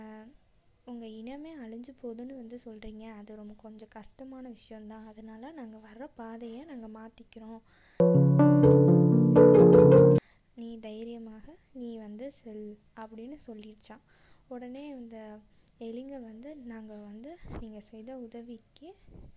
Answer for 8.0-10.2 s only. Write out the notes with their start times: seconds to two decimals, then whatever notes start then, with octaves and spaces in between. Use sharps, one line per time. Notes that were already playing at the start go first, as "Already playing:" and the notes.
Already playing: F3 B4 C#5
8.15 C#3
8.39 D4
8.63 C#3 A4 B4
8.88 F3
9.12 A#3
9.36 D4 A4 B4
9.54 G#4 A#4
9.61 F3
9.73 A4 B4
9.84 C#3
9.91 A#4 C5